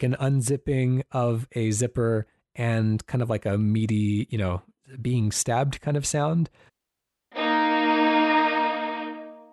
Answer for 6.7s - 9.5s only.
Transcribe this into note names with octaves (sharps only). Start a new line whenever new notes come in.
A#3 D#4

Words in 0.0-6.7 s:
an unzipping of a zipper and kind of like a meaty, you know, being stabbed kind of sound.